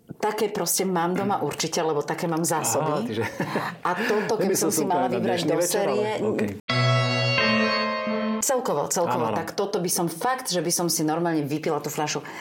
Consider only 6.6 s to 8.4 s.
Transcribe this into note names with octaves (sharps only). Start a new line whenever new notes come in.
B2 C#5 E5
A3 C5 D#5
A3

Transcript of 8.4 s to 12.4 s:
celkovo, celkovo, áno, áno. tak toto by som fakt, že by som si normálne vypila tú fľašu.